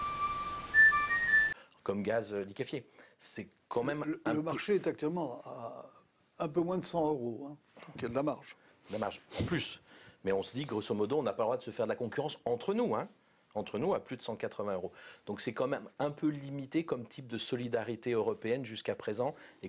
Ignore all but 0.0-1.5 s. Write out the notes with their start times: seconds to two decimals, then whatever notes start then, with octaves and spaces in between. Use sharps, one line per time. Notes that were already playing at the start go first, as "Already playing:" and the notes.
Already playing: D6
0.74 A6
0.91 D6
1.09 A#6
1.27 A6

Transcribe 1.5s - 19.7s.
comme gaz liquéfié. C'est quand même le, le marché est actuellement à un peu moins de 100 euros, hein, donc il y a de la marge. De la marge, en plus. Mais on se dit, grosso modo, on n'a pas le droit de se faire de la concurrence entre nous, hein, entre nous, à plus de 180 euros. Donc c'est quand même un peu limité comme type de solidarité européenne jusqu'à présent et